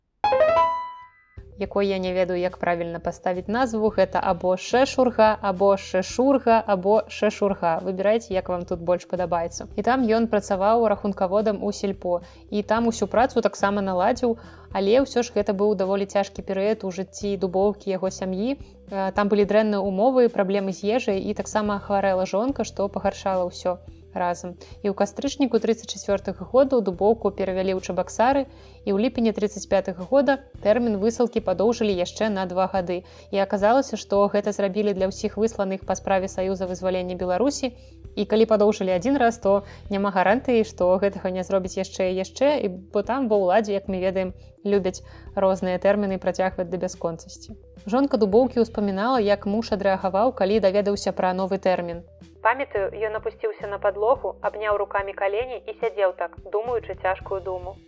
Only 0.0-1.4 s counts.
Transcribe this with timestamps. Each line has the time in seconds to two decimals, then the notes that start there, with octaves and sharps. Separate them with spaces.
0.24 G#5
0.32 C5
0.40 D#5
0.48 E5
0.56 B5